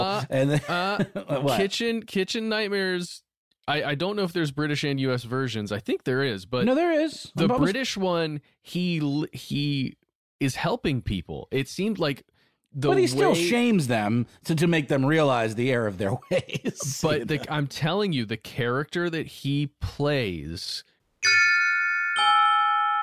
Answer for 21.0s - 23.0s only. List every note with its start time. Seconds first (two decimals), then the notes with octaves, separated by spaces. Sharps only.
21.23 F6 F#6 A6 C#7 D#7
22.16 G#5 E6 G7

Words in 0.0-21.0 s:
Uh, and they, uh, Kitchen Kitchen Nightmares. I, I don't know if there's British and U.S. versions. I think there is, but no, there is. The British one, he he is helping people. It seemed like the but he still shames them to, to make them realize the error of their ways. But the, I'm telling you, the character that he plays